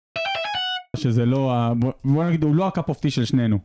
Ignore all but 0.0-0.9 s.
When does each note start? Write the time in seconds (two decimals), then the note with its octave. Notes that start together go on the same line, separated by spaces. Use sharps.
0.16 E5
0.26 G5
0.36 E5
0.45 G#5
0.55 F#5